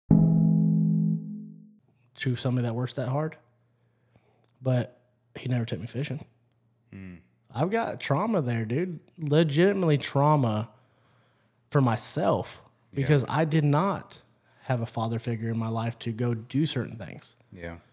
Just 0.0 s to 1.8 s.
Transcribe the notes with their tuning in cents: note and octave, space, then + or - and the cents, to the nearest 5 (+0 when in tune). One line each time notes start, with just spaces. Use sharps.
E3 -10 G#3 +25 C4 -30